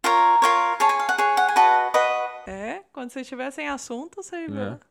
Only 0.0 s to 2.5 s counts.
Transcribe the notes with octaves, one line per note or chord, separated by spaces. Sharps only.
F4 A#4 C#5 A#5
F4 A#4 C#5
G#4 C#5 A5
G#5
F5
F#5
G#4 C#5
F#5
G#5
F#4 B4 D#5 A5
F#4 B4 D#5